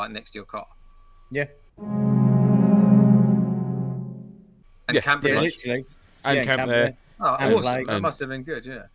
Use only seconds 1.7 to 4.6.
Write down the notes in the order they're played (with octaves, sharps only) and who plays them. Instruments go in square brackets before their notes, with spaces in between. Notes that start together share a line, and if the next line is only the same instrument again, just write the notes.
[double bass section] C3 F3 F#3 G#3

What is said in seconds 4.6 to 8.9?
and Yeah, camp Yeah, there? literally. and yeah, camp camp there. there. Oh, And awesome! like- that must have been good. Yeah.